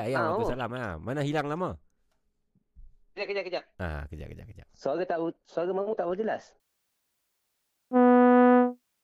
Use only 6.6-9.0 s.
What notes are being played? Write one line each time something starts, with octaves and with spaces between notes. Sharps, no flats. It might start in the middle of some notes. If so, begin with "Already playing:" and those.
B3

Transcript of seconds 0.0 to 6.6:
Ya, ya, Ah, oh. Waalaikumsalam. Ha. Mana hilang lama? Kejap, kejap, kejap. Ah, kejap, kejap, kejap. Suara tak suara mamu tak jelas.